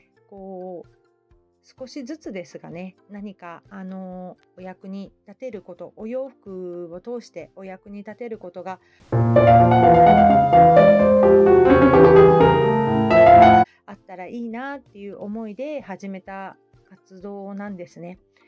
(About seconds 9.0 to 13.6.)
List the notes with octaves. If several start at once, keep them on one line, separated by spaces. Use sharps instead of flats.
A#2
A#2 D5
F5
F3
F#5
E3 F5
F5
G#3 F#5
F5
C#3 F5
E3 F5
G#3 D5
G#3 C5
F3 G4
C3 F#4
C4
C#3 C#4
C#4
E3 G4
G4
G3 G#4
C#3 A#4
A3
A2
F3 E5
F5
A2
F#5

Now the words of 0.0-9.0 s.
こう少しずつですがね何かあのお役に立てることお洋服を通してお役に立てることが